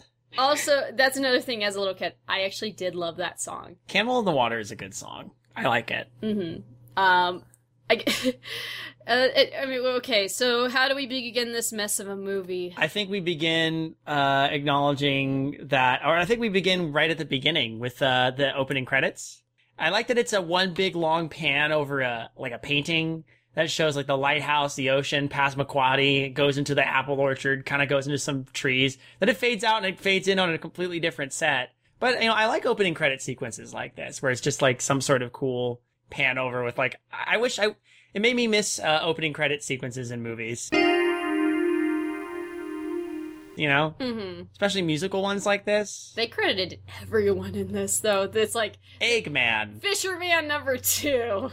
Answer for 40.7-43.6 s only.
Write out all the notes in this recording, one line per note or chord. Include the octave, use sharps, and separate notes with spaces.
D#4 F4 G4